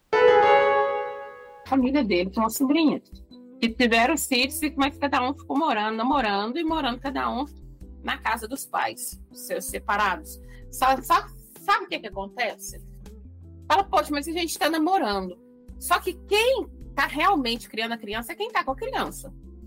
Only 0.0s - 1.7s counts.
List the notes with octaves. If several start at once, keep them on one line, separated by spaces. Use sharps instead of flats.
A4 B4
G#4
G#4 C#5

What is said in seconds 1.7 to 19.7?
família dele, com uma sobrinha, que tiveram filhos, mas cada um ficou morando, namorando e morando cada um na casa dos pais, seus separados. Sabe, sabe, sabe o que, que acontece? Fala, poxa, mas a gente está namorando. Só que quem está realmente criando a criança é quem está com a criança.